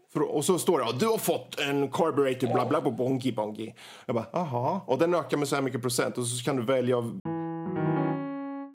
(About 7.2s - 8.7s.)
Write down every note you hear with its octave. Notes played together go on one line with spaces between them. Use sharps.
E3
F#3
D#3
E3
C#4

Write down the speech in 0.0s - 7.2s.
och så står det ja, du har fått en carburetor bla bla bla bonky bonky. Jag bara aha. Och den ökar med så här mycket procent och så kan du välja att